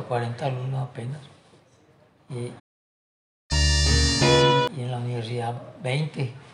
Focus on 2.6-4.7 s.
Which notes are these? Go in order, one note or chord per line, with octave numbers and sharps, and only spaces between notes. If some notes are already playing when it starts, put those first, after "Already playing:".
D2 D5 A#5
A#2 C#3
D#2 C#3 F4 B4 D#5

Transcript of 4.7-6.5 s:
y en la universidad 20,